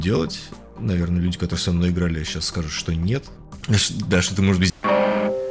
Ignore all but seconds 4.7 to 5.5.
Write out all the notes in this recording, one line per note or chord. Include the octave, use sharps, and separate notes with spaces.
G#2 C3 G3 D5 C#6